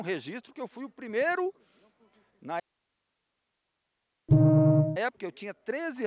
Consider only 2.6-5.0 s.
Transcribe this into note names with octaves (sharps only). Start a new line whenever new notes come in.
B2 D3 D#3 D#4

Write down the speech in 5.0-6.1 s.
época eu tinha 13